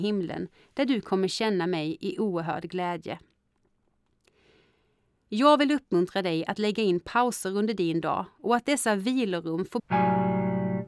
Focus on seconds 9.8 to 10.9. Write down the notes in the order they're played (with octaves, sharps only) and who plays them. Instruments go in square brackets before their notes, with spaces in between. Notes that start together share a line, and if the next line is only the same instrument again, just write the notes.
[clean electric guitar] C2 A2 F#3 G3 G#5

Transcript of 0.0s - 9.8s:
himlen där du kommer känna mig i oerhörd glädje. Jag vill uppmuntra dig att lägga in pauser under din dag och att dessa vilorum får